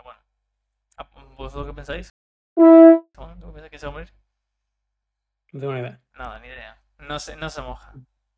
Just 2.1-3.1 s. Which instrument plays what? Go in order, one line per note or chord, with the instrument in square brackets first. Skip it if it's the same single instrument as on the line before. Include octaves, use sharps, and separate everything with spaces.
[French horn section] E4